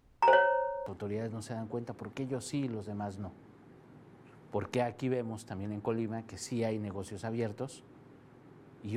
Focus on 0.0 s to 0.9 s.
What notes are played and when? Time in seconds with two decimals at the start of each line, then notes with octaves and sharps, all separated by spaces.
0.22 A#5
0.28 C5
0.33 C#5